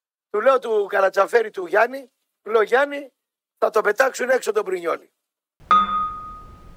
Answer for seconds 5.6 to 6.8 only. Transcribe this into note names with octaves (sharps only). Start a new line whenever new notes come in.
D#6